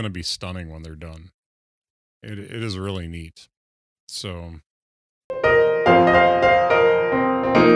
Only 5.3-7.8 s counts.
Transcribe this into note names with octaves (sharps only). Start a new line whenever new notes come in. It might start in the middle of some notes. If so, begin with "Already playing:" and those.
Already playing: C5
A#4 D#5
F2 F3 C5 F5
D#5
C5 F5
C5 F5
A#4 D#5
C4
C4
F3 A#3 D#4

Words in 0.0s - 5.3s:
to be stunning when they're done. It it is really neat. So